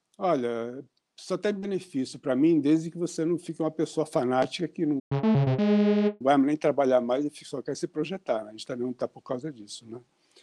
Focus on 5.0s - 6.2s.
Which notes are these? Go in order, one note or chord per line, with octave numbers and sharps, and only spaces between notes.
C#3
A3
C#3
C3
G#3